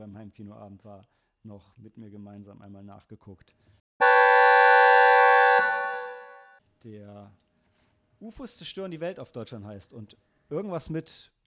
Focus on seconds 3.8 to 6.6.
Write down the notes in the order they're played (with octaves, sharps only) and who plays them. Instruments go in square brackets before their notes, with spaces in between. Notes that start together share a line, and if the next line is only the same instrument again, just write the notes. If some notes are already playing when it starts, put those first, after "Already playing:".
[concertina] B4 C#5 G5 A5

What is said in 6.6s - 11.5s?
Der UFOs zerstören die Welt auf Deutschland heißt und irgendwas mit